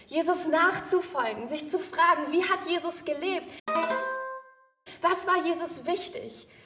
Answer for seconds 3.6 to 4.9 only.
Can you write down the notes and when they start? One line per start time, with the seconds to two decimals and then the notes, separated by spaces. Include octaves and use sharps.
3.68 D#5
3.75 E4
3.83 B4
3.90 C5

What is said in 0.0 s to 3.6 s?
Jesus nachzufolgen, sich zu fragen, wie hat Jesus gelebt?